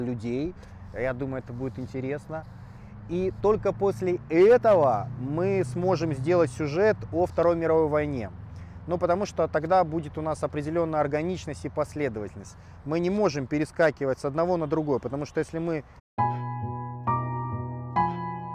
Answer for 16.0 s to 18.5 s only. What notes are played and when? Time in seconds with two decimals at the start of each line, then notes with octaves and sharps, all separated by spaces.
16.18 B2 G#5 B5
16.62 B2
17.07 B2 A#5 D6
17.52 B2
17.96 F3 G#5 B5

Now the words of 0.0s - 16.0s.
людей. Я думаю, это будет интересно. И только после этого мы сможем сделать сюжет о Второй мировой войне. Ну, потому что тогда будет у нас определенная органичность и последовательность. Мы не можем перескакивать с одного на другое, потому что если мы